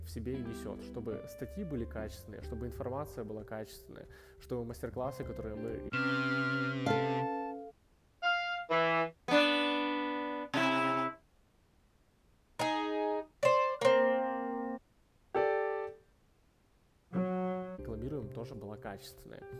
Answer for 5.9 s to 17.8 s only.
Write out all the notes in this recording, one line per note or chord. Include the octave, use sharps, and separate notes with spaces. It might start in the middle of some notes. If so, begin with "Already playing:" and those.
C3 C#4 B4 F6
A4 F5 A5
F5
E3
B3 D4
C3 E4
D#4 G#4
C5 D5
A#3 C4
G4 A4 D5
F#3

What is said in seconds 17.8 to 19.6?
рекламируем, тоже была качественная.